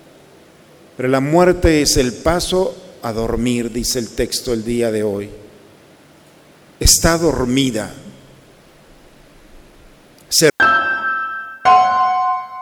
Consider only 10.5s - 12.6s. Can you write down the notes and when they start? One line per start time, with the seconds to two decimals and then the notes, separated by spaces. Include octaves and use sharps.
10.60 E6 G6
11.65 F#5 C6